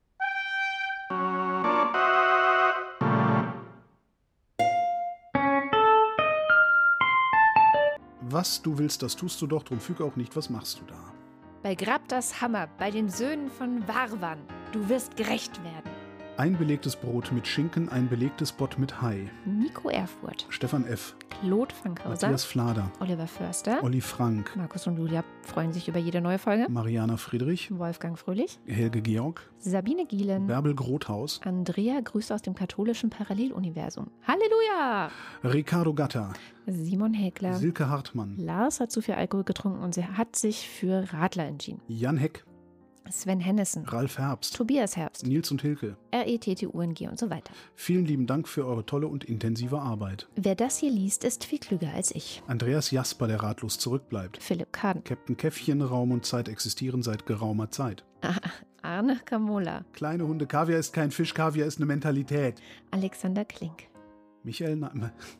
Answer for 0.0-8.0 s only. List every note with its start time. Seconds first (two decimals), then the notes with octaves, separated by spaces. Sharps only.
0.22 G5
1.10 F#3 C#4
1.64 A#3 D4 F4 C#5 D5 A5
1.94 F#4 C5 D#5 E5 F#5
3.01 A#2 C#3 F3 G3 A3
4.59 F5
5.35 C#4
5.73 A4
6.19 D#5
6.50 F6
7.01 C6
7.33 A5
7.56 A5
7.74 D5